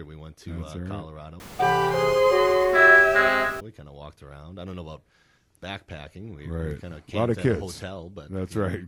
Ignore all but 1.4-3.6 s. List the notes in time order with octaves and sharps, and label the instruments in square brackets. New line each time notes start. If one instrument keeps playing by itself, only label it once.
[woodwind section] A2 C3 E3 [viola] G4 B5 [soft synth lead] F#5
[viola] G#4 C6 [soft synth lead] C5
[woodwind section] F#4 [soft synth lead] C#5
[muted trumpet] E4 [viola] G4 E5
[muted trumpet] G#3 [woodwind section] C4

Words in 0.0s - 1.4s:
We went to That's uh, all right. Colorado.